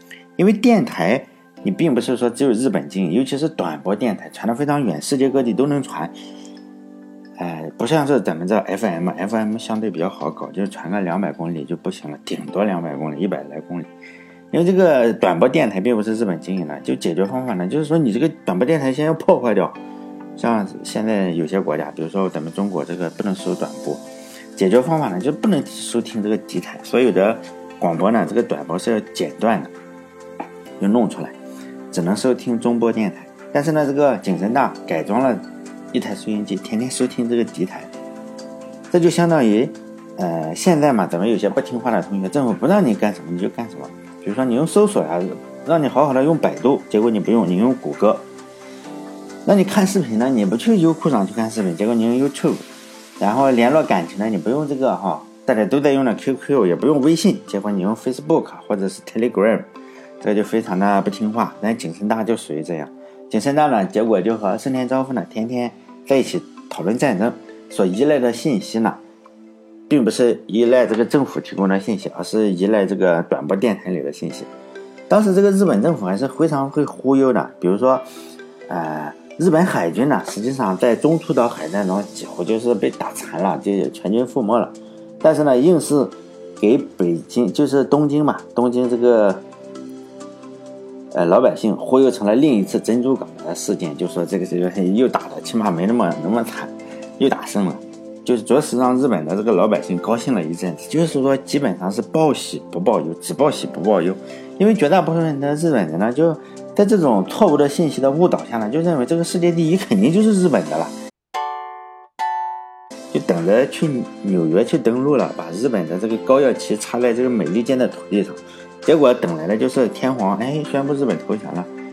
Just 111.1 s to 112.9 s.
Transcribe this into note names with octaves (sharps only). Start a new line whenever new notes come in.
F#4 A4 D5 C6
F#4 A5 B5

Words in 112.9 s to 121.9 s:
就等着去纽约去登陆了，把日本的这个高耀旗插在这个美利坚的土地上，结果等来的就是天皇哎宣布日本投降了。